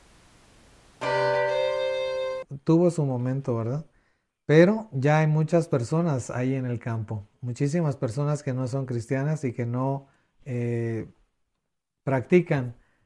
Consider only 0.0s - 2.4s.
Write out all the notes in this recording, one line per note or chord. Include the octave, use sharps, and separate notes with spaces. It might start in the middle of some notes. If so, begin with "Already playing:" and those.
C3 G4 B4 D5
C5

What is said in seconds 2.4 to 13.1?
tuvo su momento, ¿verdad? Pero ya hay muchas personas ahí en el campo, muchísimas personas que no son cristianas y que no eh, practican